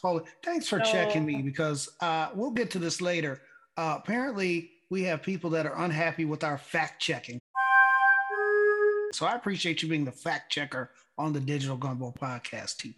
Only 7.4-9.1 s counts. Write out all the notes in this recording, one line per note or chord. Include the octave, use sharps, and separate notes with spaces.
G5 C6 G6
G#4 G#6